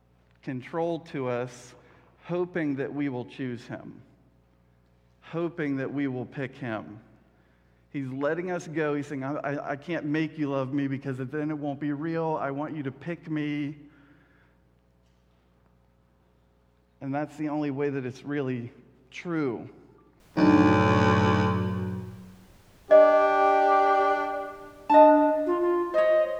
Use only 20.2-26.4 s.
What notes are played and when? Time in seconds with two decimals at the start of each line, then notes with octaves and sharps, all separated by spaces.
20.37 D2 G2 A#2 F#3 D4 D#4
22.91 D4 G4 D#5
24.90 D4 D#5 A5
25.47 F4
25.61 F4
25.94 C5 C#5 D#5